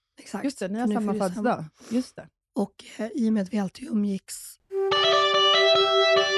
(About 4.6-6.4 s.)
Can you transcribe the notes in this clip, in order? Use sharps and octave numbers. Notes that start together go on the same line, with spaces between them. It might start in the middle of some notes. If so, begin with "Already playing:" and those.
G4
G4 D5
E5
D5
D5
E5
E5
D5